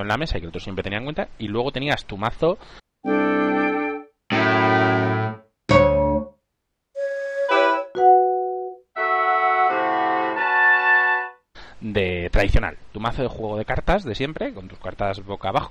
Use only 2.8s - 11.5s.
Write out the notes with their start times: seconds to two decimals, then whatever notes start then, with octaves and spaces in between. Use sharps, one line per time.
3.05 C2 D4 A4 G5
4.32 F#2 A2 E4 G5
5.69 D2 C#5
6.96 C#5
7.49 E4 G4 B4
7.95 F#4 B4 F#5
8.97 F#2 F#4 A4 E5 F#5
9.68 A2 C3 F#4
10.36 C#4 F#4 B4 A5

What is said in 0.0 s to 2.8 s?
en la mesa y que otros siempre tenían en cuenta, y luego tenías tu mazo